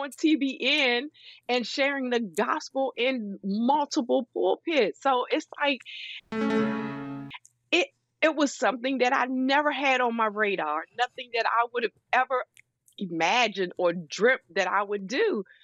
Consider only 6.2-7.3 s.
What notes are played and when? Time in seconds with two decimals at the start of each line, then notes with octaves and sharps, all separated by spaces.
6.32 A3
6.41 C#4
6.50 A3
6.59 C#3